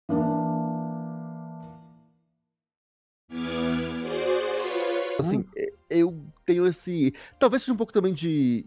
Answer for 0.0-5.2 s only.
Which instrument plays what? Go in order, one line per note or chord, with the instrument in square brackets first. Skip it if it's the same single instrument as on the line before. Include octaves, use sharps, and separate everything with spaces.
[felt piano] E3 A#3 D4
[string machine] E2 E3 B3 D6 F6 G#6
F#4 G#4 C5 D5
F4 B4 C#5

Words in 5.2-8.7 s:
assim, é, eu tenho esse. Talvez seja um pouco também de.